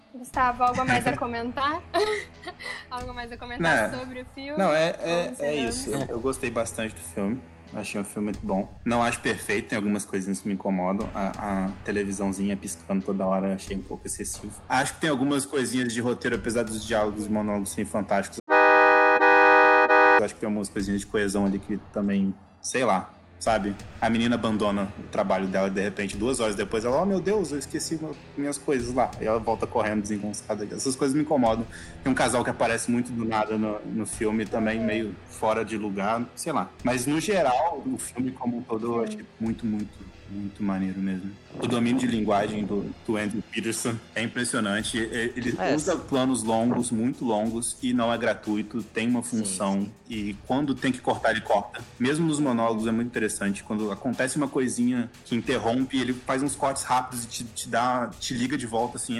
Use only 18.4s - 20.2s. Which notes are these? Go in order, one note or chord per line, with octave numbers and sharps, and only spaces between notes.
D#4 G4 B4 D#5 G#5
D#4 G4 B4 D#5 G#5
D#4 G4 B4 D#5 G#5